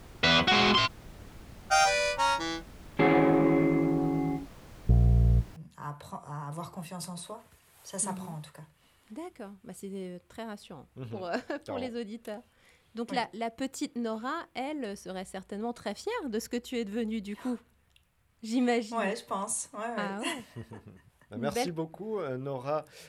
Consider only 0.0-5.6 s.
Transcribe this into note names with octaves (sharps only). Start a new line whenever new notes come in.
E2 B4
G#3 F#4
E5 C6
D#5 F5 G5
B4 D5
C#4 A#5
E3
D#3 E3 C#4 F#4 G#4
A#1